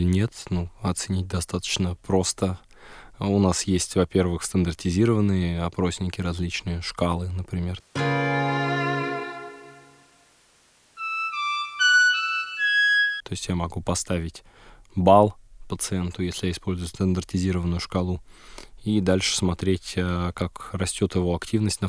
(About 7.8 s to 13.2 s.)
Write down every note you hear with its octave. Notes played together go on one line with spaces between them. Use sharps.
C#3 A#3 F4 G#4 B4
E6
D6
F#6
E6
G#6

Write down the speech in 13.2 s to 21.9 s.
То есть я могу поставить балл пациенту, если я использую стандартизированную шкалу, и дальше смотреть, э, как растет его активность на